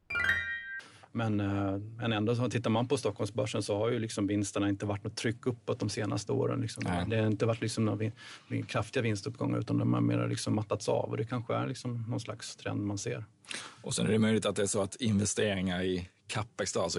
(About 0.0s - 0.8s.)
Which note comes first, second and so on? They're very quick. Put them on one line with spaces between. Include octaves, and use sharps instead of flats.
D7 F6 B6 G6 A#6